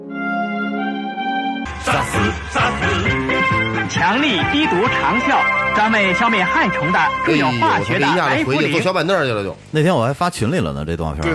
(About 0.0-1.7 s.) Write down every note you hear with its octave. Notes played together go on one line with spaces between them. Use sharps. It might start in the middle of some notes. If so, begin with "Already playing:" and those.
Already playing: F3 G#3 C#4
F5
G5
G3 A#3 C#4 G5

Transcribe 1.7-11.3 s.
杀死，杀死。强力低毒长效，专为消灭害虫的，哎呦，更有化学的回去坐。小板凳去了，就。那天我还发群里了呢，这动画片儿。